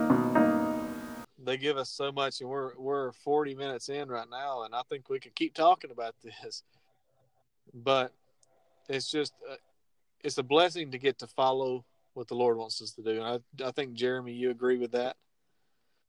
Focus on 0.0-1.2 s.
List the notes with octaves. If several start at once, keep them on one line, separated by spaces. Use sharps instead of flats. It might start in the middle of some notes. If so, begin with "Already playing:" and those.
Already playing: A#3 D#4
B2
A#3 D#4